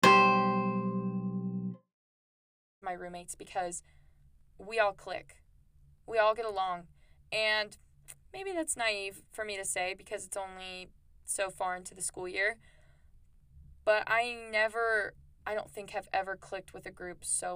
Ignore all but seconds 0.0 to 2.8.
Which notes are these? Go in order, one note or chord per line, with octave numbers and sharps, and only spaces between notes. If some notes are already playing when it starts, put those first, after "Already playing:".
B1 G3 G4 C5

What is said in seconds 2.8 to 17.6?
my roommates because we all click. We all get along. And maybe that's naive for me to say because it's only so far into the school year. But I never I don't think have ever clicked with a group so